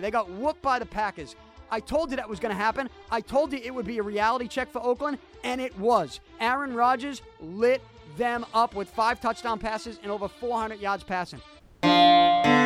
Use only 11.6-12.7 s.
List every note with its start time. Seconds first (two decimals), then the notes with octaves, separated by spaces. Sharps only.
11.83 F3 D4
12.44 D3 B3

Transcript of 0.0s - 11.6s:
They got whooped by the Packers. I told you that was going to happen. I told you it would be a reality check for Oakland, and it was. Aaron Rodgers lit them up with five touchdown passes and over 400 yards passing.